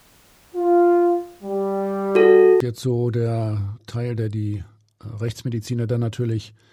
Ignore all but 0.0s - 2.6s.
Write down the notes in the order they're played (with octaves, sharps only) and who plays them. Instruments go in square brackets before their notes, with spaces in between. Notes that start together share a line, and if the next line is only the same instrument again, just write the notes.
[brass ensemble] F4
G3
[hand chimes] F#4 A4